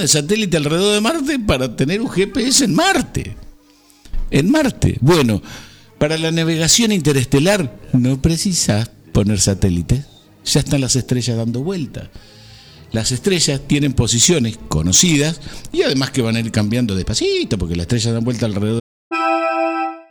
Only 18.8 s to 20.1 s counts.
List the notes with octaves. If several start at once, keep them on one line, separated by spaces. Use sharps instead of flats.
E4 E5 G5 D#7 E7